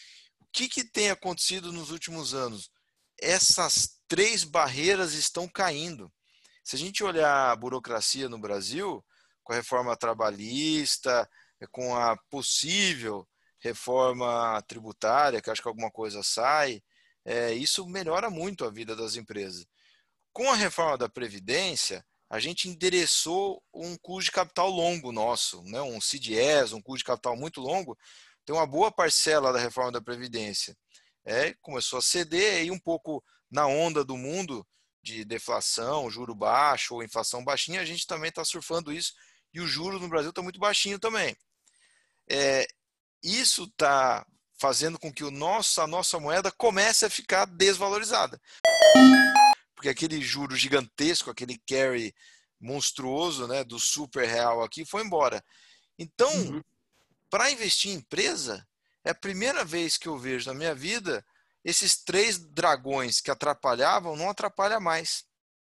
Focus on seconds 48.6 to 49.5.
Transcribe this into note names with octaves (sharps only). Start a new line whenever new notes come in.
E5
D#5
C4
G#6
G#5